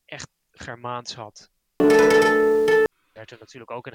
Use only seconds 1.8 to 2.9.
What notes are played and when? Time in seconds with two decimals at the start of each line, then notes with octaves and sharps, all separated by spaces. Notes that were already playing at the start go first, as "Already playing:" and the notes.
Already playing: F#3 A3 D4
1.90 A4
1.99 B4
2.10 A4
2.22 A4
2.68 A4